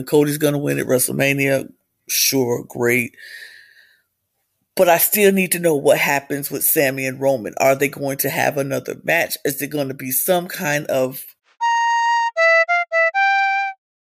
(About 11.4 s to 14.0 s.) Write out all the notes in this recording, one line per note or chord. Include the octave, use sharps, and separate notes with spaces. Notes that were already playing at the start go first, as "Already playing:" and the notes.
A#5
E5
F5
E5
G5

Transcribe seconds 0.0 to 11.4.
Cody's going to win at WrestleMania. Sure, great. But I still need to know what happens with Sami and Roman. Are they going to have another match? Is there going to be some kind of